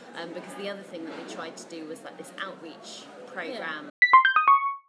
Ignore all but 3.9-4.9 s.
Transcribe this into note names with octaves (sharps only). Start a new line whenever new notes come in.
B6
C6
G6
D#6
C#6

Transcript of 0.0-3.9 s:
Um, because the other thing that we tried to do was like this outreach program